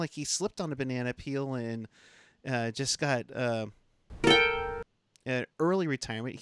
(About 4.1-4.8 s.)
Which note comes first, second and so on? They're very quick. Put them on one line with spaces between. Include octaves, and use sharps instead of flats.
A#4 A4 G5